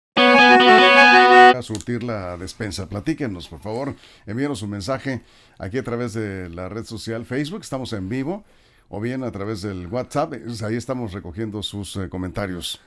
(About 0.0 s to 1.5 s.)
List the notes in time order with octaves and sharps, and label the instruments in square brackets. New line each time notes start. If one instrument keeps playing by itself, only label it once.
[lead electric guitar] B3 [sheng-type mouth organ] C#5
[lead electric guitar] B3 [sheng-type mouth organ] G#5
[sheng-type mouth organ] F#4
[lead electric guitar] B3
[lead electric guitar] A3 [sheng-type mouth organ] F#4
[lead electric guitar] B3 [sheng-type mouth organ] C#5
[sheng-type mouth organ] G#5
F#4
F#4